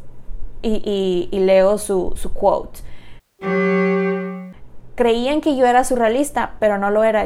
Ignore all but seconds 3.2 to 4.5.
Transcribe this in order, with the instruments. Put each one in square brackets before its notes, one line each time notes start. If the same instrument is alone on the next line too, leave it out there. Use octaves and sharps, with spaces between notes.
[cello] F#3 [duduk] G4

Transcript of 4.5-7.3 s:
creían que yo era surrealista, pero no lo era.